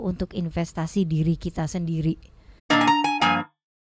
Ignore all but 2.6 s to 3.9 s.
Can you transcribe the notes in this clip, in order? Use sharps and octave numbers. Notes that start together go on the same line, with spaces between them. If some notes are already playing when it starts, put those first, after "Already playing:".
A#2 G3 A#3 D4 D#5
G#5
A#5
G#5
G2 F3 A#3 G#5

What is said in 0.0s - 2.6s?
untuk investasi diri kita sendiri